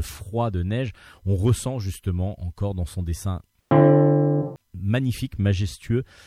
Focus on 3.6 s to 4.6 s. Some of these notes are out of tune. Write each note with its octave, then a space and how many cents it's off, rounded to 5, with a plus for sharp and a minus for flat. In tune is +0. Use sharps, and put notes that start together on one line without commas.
D3 +0 C4 +35 E4 +45